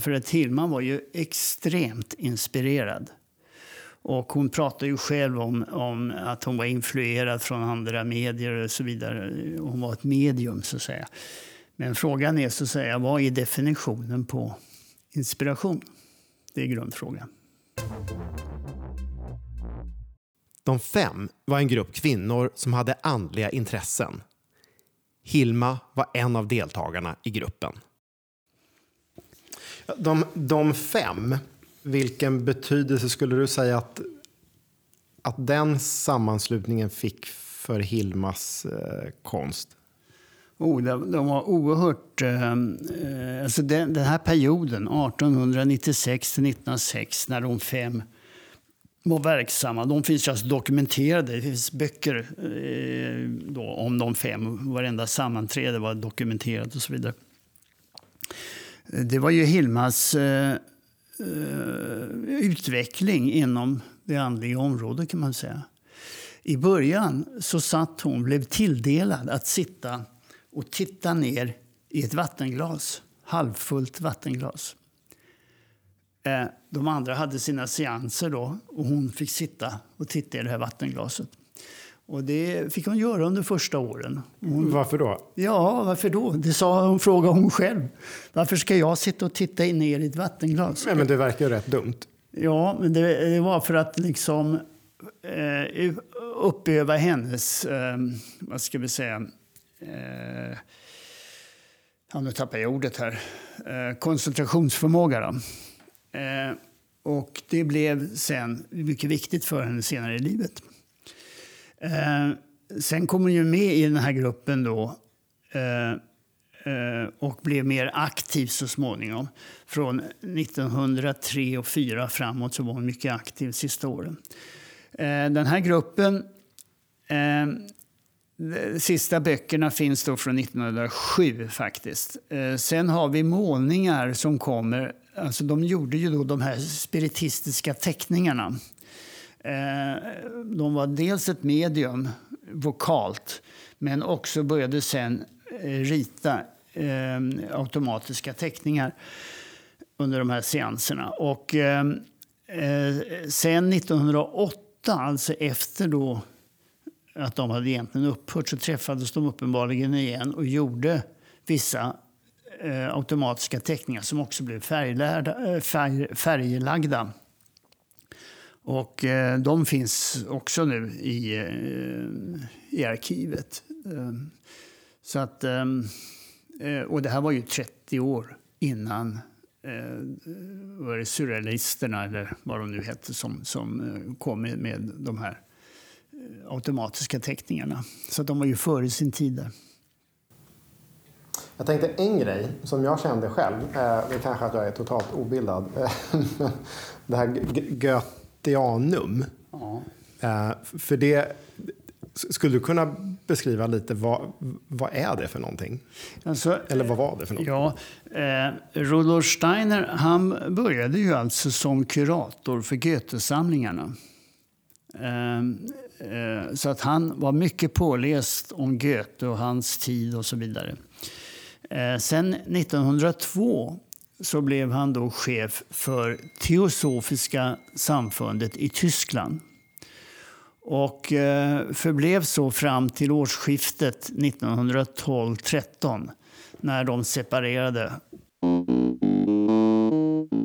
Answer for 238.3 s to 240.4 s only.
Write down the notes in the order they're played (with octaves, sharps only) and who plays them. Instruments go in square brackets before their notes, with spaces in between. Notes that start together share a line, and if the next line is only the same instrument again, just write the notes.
[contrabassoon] F2
B1
G1
G#2
A2
D#3
A1